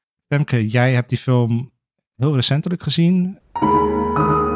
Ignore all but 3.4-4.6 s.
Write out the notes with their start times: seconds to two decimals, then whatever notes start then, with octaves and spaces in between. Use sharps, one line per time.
3.56 A#5
3.61 D#2 D#3 G#3 B5
4.16 D#2 D#3 G#3 D#6